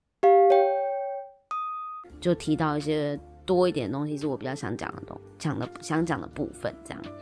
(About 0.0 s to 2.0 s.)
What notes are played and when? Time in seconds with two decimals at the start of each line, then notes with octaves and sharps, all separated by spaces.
0.23 G4 F5
0.50 C#5 G5
1.51 D#6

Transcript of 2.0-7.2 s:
就提到一些多一点东西，是我比较想讲的东讲的想讲的部分，这样。